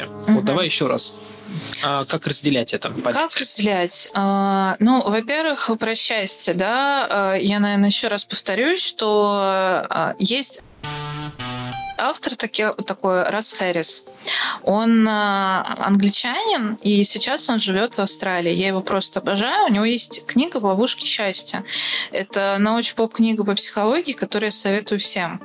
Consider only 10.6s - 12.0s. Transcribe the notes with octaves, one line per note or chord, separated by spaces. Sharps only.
D3
B2
G5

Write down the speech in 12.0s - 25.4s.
автор таки, такой Рас Хэрис. Он англичанин, и сейчас он живет в Австралии. Я его просто обожаю. У него есть книга «В ловушке счастья». Это научно-поп-книга по психологии, которую я советую всем.